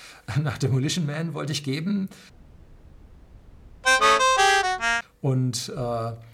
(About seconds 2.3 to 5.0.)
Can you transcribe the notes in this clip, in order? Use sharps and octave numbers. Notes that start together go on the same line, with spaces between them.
C5 G5
A3 C#4 D#6
C5
G4 G#4
F#4
A#3